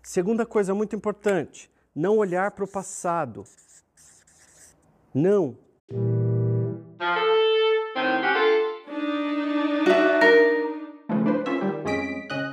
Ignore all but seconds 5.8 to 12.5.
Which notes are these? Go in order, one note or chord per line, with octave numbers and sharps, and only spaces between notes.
A#2 E3 G3
F3
A4
A2 D#3 C4
C#4 F#4 G4
D4 F4 A4
D4 D#4
F#4 E5
A#4
C#3 E3 F3 G#3 A3
D4 B4 C5
A#3 C#4 F4 E5
D#3 G3 G4
F2 G#3 C#4 D#5 B6 D7
C#3 D#5 F#6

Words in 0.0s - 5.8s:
Segunda coisa muito importante, não olhar para o passado. Não,